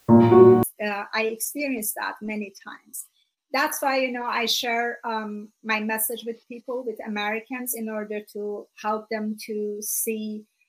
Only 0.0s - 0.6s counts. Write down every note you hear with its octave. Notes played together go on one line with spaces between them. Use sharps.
A#2
F#4